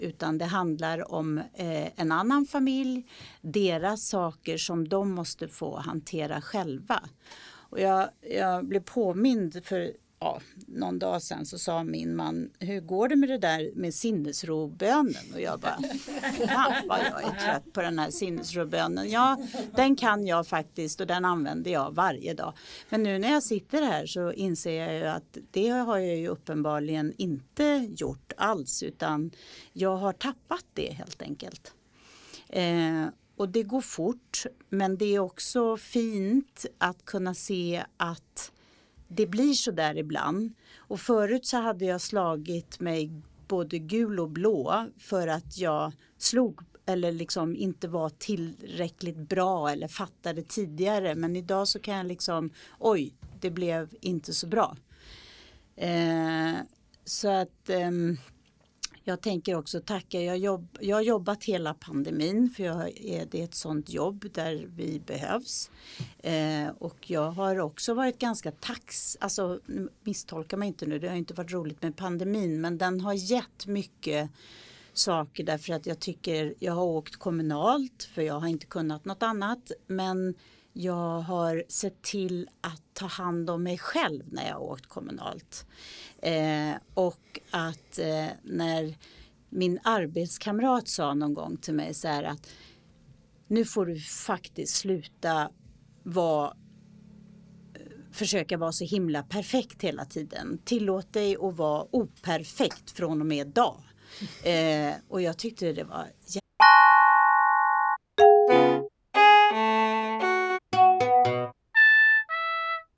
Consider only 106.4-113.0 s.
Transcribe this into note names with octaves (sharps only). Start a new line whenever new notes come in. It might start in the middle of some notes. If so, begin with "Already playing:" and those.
G#5 A5 C6 C#6 F#6 A#6
G#4 F5 G5
C#3 B3 F4
G#4
A3
F#4
F#4
B3
B2
A5
E5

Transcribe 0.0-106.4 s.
Utan det handlar om eh, en annan familj. Deras saker som de måste få hantera själva. Och jag, jag blev påmind för ja, någon dag sedan så sa min man, hur går det med det där med sinnesrobönen? Och jag bara, fan vad jag är trött på den här sinnesrobönen. Ja, den kan jag faktiskt och den använder jag varje dag. Men nu när jag sitter här så inser jag ju att det har jag ju uppenbarligen inte gjort alls utan jag har tappat det helt enkelt. Eh, och det går fort men det är också fint att kunna se att det blir så där ibland. Och förut så hade jag slagit mig både gul och blå för att jag slog eller liksom inte var tillräckligt bra eller fattade tidigare. Men idag så kan jag liksom, oj, det blev inte så bra. Eh, så att eh, jag tänker också tacka, jag, jobb, jag har jobbat hela pandemin för jag är, det är ett sånt jobb där vi behövs. Eh, och jag har också varit ganska tax, alltså misstolka mig inte nu, det har inte varit roligt med pandemin men den har gett mycket saker därför att jag tycker jag har åkt kommunalt för jag har inte kunnat något annat men jag har sett till att ta hand om mig själv när jag har åkt kommunalt. Eh, och att eh, när min arbetskamrat sa någon gång till mig så här att nu får du faktiskt sluta vara försöka vara så himla perfekt hela tiden. Tillåt dig att vara operfekt från och med idag. Eh, och jag tyckte det var